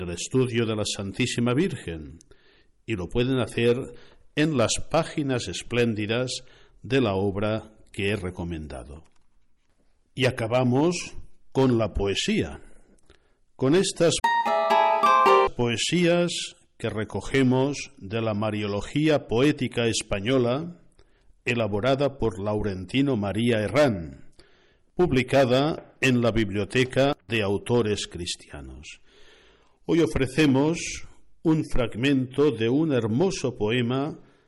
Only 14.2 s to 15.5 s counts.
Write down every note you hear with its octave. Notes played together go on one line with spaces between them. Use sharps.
A#5
G#4 D5 E5
E4 G#4 A4
C5 D6
G4 A#4 C5 D5